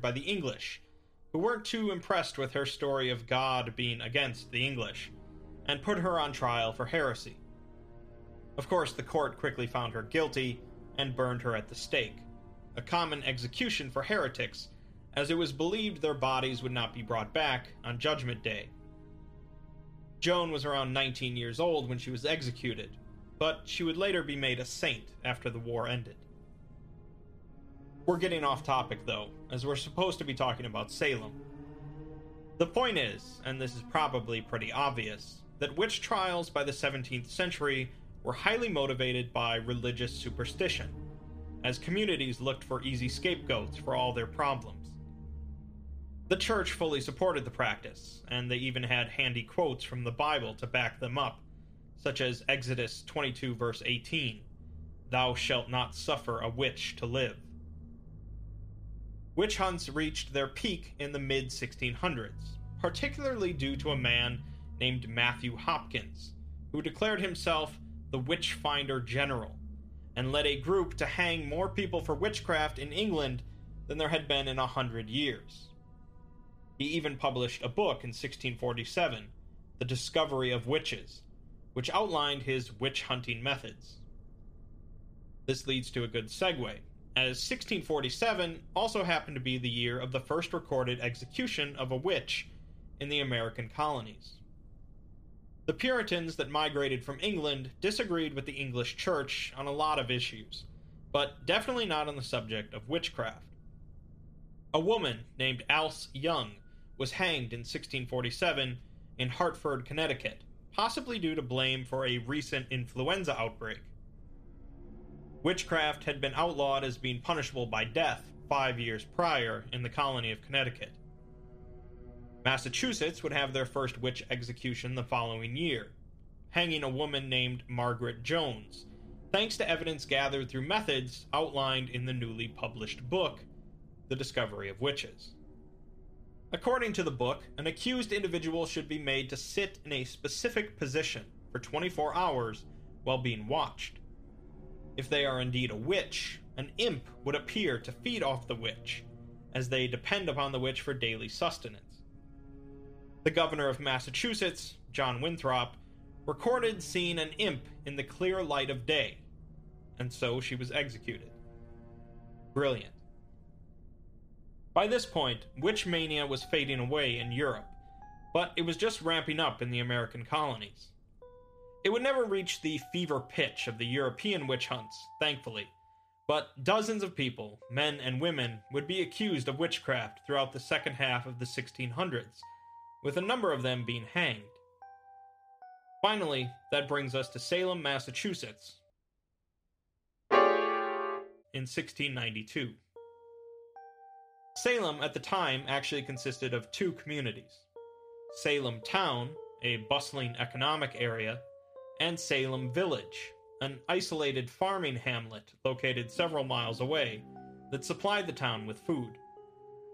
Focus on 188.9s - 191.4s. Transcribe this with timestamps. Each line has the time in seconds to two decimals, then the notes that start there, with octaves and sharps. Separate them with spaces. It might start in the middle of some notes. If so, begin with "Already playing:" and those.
190.31 A3 F4 G4 G#4 C#5 D5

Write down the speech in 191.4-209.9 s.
in 1692. Salem at the time actually consisted of two communities Salem Town, a bustling economic area, and Salem Village, an isolated farming hamlet located several miles away that supplied the town with food.